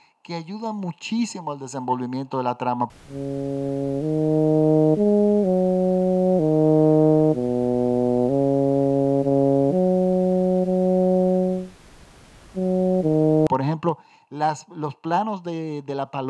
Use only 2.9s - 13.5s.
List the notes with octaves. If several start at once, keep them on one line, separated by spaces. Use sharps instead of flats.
C#3
D#3
G#3
F#3
D#3
B2
C#3
C#3
F#3
F#3
F#3
D#3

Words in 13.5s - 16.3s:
Por ejemplo, las, los planos de, de